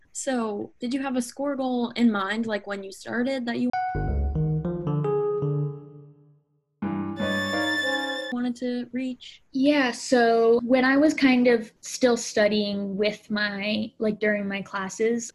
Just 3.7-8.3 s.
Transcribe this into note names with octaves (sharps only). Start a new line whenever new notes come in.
F#5
G1
C#2
D#3
F3
D3
G#4
D3
G2 E3
G2 B4 C#5 D#5 A6
D#4 B4 D5 F5
C#4 C5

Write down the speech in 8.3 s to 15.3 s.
wanted to reach? Yeah, so when I was kind of still studying with my, like during my classes